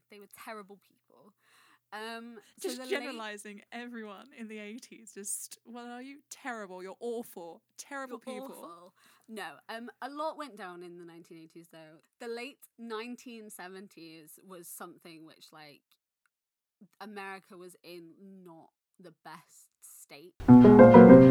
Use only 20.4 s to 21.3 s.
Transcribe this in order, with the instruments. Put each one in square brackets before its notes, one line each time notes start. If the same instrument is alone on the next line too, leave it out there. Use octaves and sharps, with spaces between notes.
[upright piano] B2
G#3
A#2 C5
F#3 A#3 B4
C3 C5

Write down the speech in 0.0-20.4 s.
They were terrible people. Um, so just the late- generalizing everyone in the 80s just well are you terrible you're awful terrible You're people awful. No, um, a lot went down in the 1980s though. The late 1970s was something which, like, America was in not the best state.